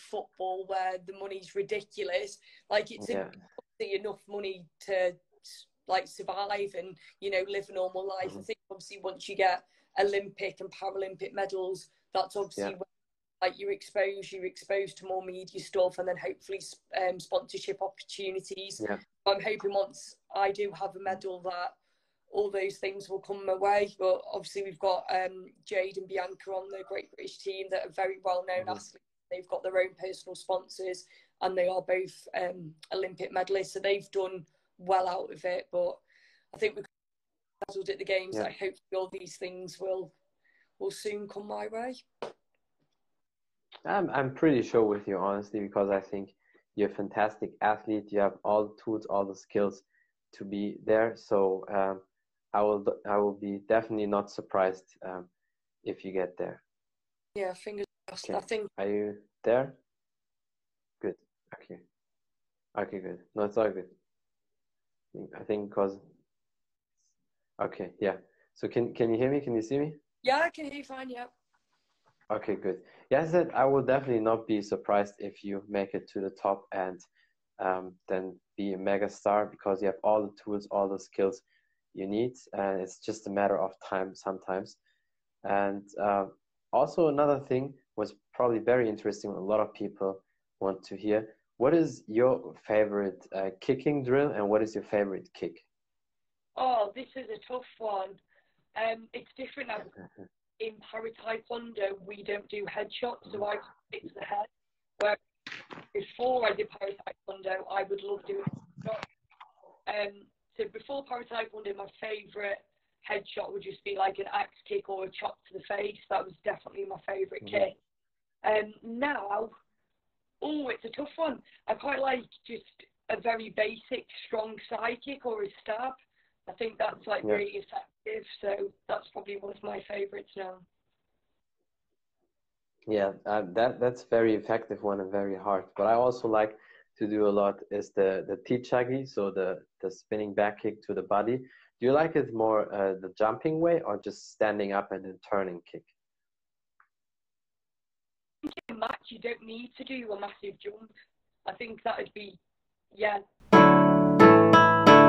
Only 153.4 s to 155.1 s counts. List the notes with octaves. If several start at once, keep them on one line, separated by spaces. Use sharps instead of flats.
D3 F#3 A3 E4
A2 E3 A3 A4
E4
D3 A3 E4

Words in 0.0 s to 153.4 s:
football where the money's ridiculous. Like it's yeah. enough money to like survive and you know live a normal life. Mm-hmm. I think obviously once you get Olympic and Paralympic medals, that's obviously yeah like you're exposed, you're exposed to more media stuff, and then hopefully um, sponsorship opportunities. Yeah. I'm hoping once I do have a medal that all those things will come my way. But obviously, we've got um, Jade and Bianca on the Great British team that are very well known mm-hmm. athletes. They've got their own personal sponsors, and they are both um, Olympic medalists, so they've done well out of it. But I think we dazzled at the games. Yeah. I hope all these things will will soon come my way. I'm I'm pretty sure with you honestly because I think you're a fantastic athlete. You have all the tools, all the skills to be there. So um, I will I will be definitely not surprised um, if you get there. Yeah, fingers crossed. Okay. I think. Are you there? Good. Okay. Okay, good. No, it's all good. I think because. Okay, yeah. So can can you hear me? Can you see me? Yeah, I can hear you fine. Yeah. Okay, good. Yes, that I will definitely not be surprised if you make it to the top and um, then be a mega star because you have all the tools, all the skills you need, and it's just a matter of time sometimes. And uh, also another thing was probably very interesting. A lot of people want to hear. What is your favorite uh, kicking drill, and what is your favorite kick? Oh, this is a tough one. Um, it's different in para taekwondo we don't do headshots, so I hit the head. Where before I did para taekwondo, I would love doing headshots. Um, so before para taekwondo, my favourite headshot would just be like an axe kick or a chop to the face. That was definitely my favorite mm-hmm. kick. Um, now, oh, it's a tough one. I quite like just a very basic strong side kick or a stab. I think that's like yeah. really effective. So that's probably one of my favorites now. Yeah, uh, that that's very effective one and very hard. But I also like to do a lot is the the tichagi, so the the spinning back kick to the body. Do you like it more uh, the jumping way or just standing up and then turning kick? match, you don't need to do a massive jump. I think that would be, yeah,